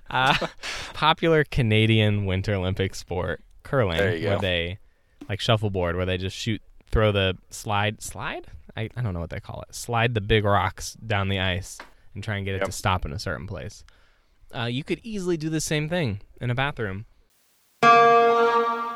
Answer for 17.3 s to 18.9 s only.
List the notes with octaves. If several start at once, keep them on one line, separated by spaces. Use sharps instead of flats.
A#3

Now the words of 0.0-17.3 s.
uh, popular Canadian Winter Olympic sport, curling, where go. they like shuffleboard, where they just shoot, throw the slide, slide. I, I don't know what they call it. Slide the big rocks down the ice and try and get it to stop in a certain place. Uh, you could easily do the same thing in a bathroom.